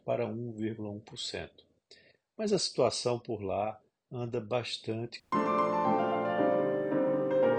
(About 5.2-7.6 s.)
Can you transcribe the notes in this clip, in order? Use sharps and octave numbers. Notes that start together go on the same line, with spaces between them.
F3 A3 D4 C6
D6
C6
A5
F3 A3 D4 G5
F5
F5
D5
D3 G3 C4 D#4
D3 G3 C4 D#4
C5
A#2 A#4